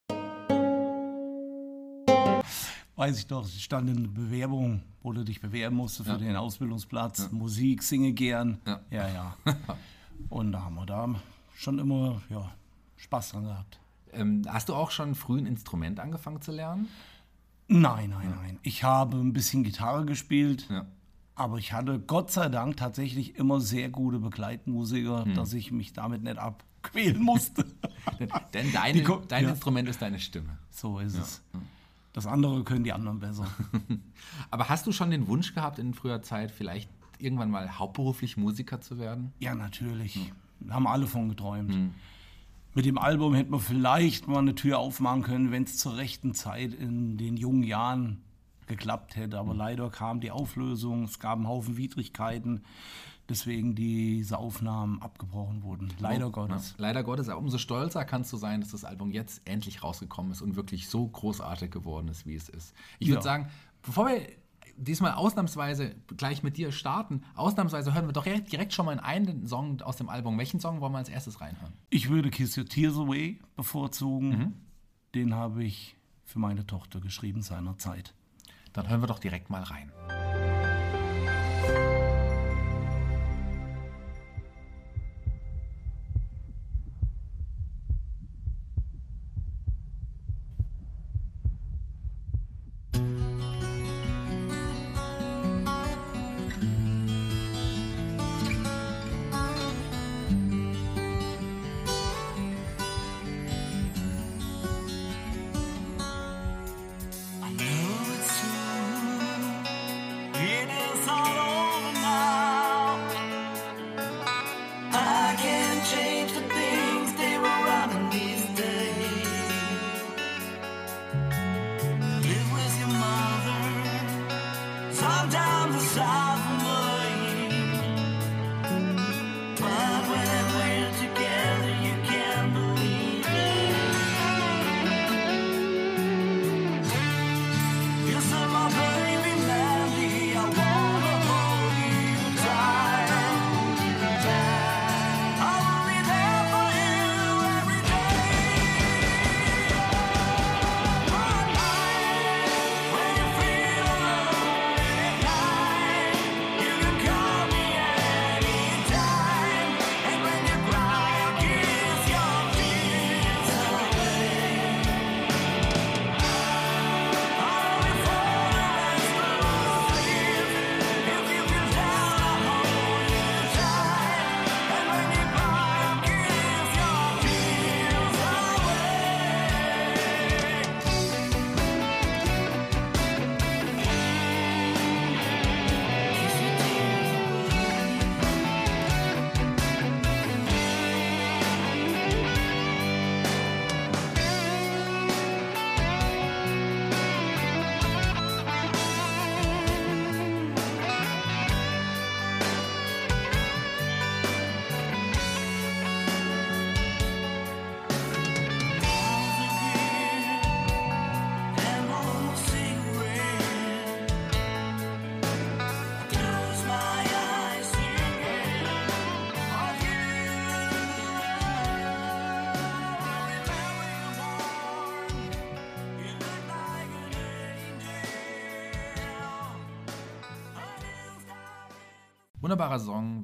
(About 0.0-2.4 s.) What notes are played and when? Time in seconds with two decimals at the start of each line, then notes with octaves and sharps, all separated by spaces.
0.09 D#4
0.49 C#4
2.08 C4
2.26 G3